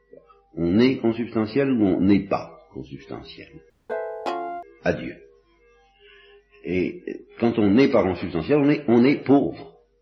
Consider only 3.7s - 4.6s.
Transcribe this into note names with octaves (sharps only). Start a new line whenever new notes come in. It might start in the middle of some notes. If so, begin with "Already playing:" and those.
A4 B4 C5 E5 G#5
F3 C#4 F4 F#4 F5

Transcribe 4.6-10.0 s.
À Dieu. Et quand on n'est pas consubstantiel, on est, on est pauvre.